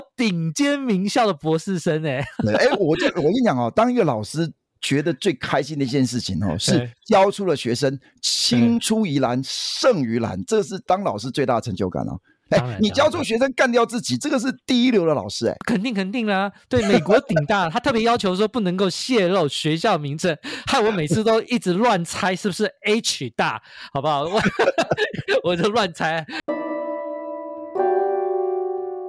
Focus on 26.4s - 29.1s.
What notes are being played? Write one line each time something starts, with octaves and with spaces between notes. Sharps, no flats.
D#4 E4 D5 E5 B5
F#4 G4 D5 F5 G5